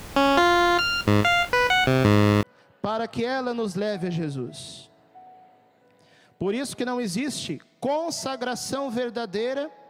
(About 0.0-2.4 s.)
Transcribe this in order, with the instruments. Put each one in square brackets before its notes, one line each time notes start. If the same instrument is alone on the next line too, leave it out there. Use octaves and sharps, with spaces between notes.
[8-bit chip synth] C#4
F4
F6
G#2
F5
B4
F#5
C3
G#2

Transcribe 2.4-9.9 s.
para que ela nos leve a Jesus. Por isso que não existe consagração verdadeira